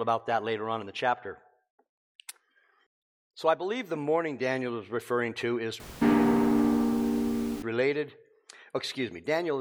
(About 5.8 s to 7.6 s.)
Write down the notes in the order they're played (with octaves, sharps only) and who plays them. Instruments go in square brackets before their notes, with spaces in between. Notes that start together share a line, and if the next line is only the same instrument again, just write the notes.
[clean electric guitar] A#3 D4 G4 G#4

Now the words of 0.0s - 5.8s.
about that later on in the chapter. So I believe the mourning Daniel is referring to is